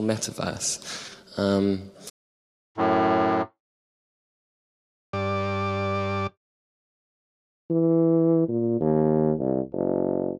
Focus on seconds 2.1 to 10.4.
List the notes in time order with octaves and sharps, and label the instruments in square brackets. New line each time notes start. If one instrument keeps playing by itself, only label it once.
[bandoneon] F#2 A2
[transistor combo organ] G2 D5
[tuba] E3
A#2
D#2
C2
F#1